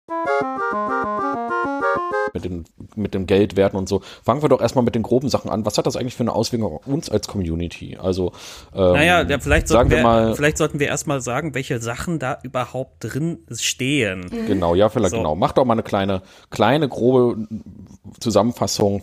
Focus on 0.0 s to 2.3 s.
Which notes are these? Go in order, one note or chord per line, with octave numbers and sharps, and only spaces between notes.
E4
G#4 C#5 F5
C4
G4 A#4
G#3
C4 G4 A#4
G#3
C#4 G4
A#3
F4 A#4
C#4
G4 A#4 C#5
F4
G#4 C5